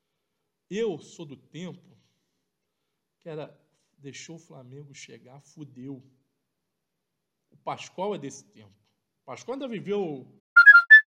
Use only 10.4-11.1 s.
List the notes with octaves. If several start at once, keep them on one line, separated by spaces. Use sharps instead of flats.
F6
G#6
F6
A6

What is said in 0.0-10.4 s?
Eu sou do tempo que era deixou o Flamengo chegar, fudeu. O Pascoal é desse tempo. O Pascoal ainda viveu